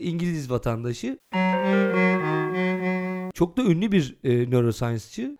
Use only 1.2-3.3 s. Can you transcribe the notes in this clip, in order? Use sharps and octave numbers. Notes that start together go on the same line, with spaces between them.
F#3 A#5
C5
G3
A#4
F#3 F#4
F#4
D#3
F#4
F#3
F#3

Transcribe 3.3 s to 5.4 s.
Çok da ünlü bir e, neuroscience'çı.